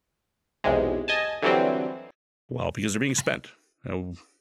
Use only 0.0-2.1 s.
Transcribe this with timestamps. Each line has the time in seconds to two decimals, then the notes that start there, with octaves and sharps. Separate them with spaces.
0.64 B1 E2 C3 G#3
1.08 D#5 G#5 A5
1.42 D3 E3 F#3 G3 C4